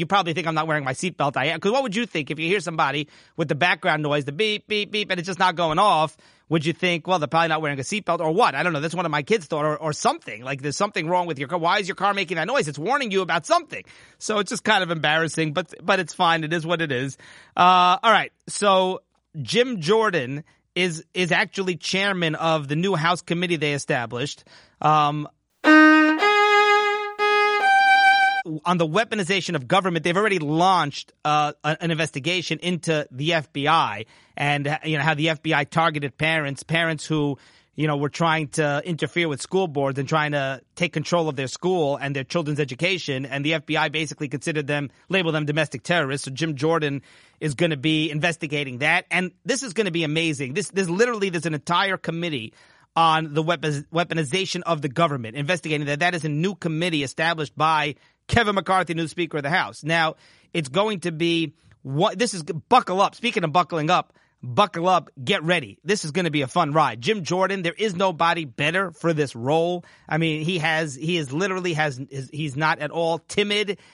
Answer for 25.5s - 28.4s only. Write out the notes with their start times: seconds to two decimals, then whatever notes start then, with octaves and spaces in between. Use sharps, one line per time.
25.64 D#4
26.19 G#4
27.19 G#4
27.62 G5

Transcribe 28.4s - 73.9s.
on the weaponization of government, they've already launched uh, an investigation into the FBI and you know how the FBI targeted parents, parents who you know, were trying to interfere with school boards and trying to take control of their school and their children's education. And the FBI basically considered them, labeled them domestic terrorists. So Jim Jordan is going to be investigating that. And this is going to be amazing. This, there's literally, there's an entire committee on the weaponization of the government investigating that. That is a new committee established by Kevin McCarthy, new Speaker of the House. Now, it's going to be what this is buckle up. Speaking of buckling up, buckle up, get ready. This is going to be a fun ride. Jim Jordan, there is nobody better for this role. I mean, he has, he is literally has, he's not at all timid.